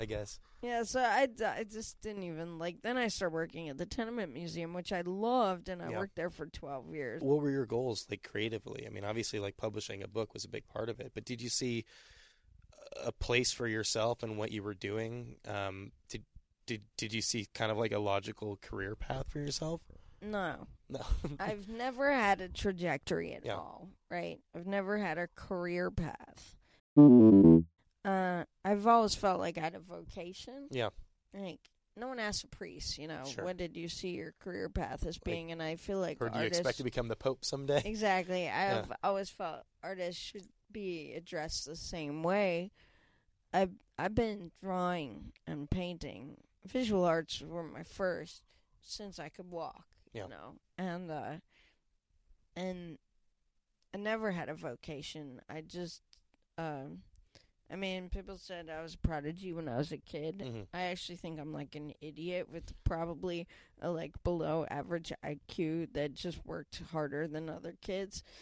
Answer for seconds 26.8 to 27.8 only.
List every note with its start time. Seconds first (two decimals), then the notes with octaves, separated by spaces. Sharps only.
26.97 D3
27.09 B2
27.20 A2
27.31 G2
27.43 E2